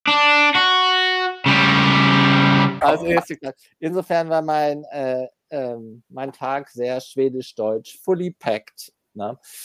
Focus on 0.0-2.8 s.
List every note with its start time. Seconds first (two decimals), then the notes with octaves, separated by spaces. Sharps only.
0.08 D4
0.55 F#4
1.46 C#3 G3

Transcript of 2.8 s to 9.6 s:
Also ESC Insofern war mein, äh, äh, mein Tag sehr schwedisch-deutsch, fully packed. Ne?